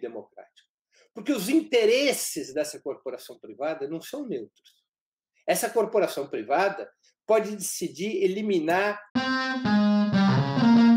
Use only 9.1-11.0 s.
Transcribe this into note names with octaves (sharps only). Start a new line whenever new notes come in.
C4
G#3
G3
C3
C#3
C4
A#3
A#3